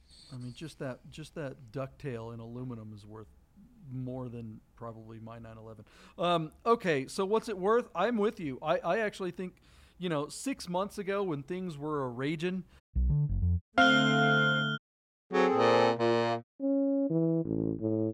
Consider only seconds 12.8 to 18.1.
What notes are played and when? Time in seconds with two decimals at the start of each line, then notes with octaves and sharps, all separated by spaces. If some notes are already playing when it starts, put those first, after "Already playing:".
12.96 B1
13.10 D3
13.29 F#1
13.42 F2
13.78 D3 A3 C4 F5 F6 F#6 G7
15.33 F#3 C4 G#4 A4
15.55 A#2
15.98 A#2 F4
16.16 A#3
16.61 C#4
17.10 E3
17.45 A1
17.81 A2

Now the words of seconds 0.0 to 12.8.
I mean, just that just that ducktail in aluminum is worth more than probably my 911. Um, okay, so what's it worth? I'm with you. I, I actually think, you know, six months ago when things were a raging,